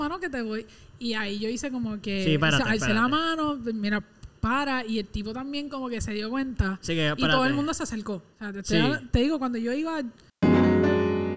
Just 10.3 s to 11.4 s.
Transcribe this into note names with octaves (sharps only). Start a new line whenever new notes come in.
F#2 F3 G#3 B3 D#4 G#4
F#3
G#3
D4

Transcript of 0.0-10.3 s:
mano que te voy. Y ahí yo hice como que. Sí, párate, o sea, alcé la mano, mira, para. Y el tipo también como que se dio cuenta. Sí, que y todo el mundo se acercó. O sea, te, Sí. te- te digo, cuando yo iba.